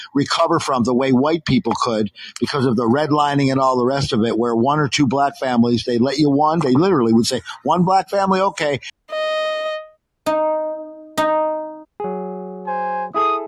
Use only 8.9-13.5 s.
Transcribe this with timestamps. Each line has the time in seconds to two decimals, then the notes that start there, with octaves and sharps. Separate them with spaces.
9.11 D#5
10.26 D#4
11.18 D#4
12.00 F#3 G#4
12.66 C5 G#5
13.14 E4 G#4 A4 D#6